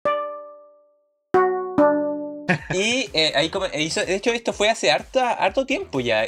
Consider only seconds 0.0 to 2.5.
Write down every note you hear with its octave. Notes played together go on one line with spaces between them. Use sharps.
D5
F#4
D4